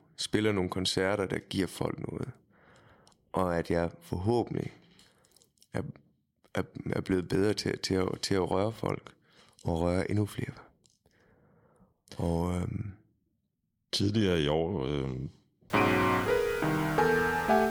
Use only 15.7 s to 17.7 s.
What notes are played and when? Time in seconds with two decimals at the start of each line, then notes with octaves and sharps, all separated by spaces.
15.73 B1 G#2 C#4 F#4 D7 D#7
16.26 G#4 A#4 B4
16.62 C2 D#3
16.98 E2 A4 A#4 G#5 G6
17.48 A3 G4 E5 F#5 G#5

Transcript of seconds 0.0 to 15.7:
Spiller nogle koncerter, der giver folk noget. Og at jeg forhåbentlig er, er, er blevet bedre til, til, at, til at røre folk og røre endnu flere. Og øhm, tidligere i år øhm,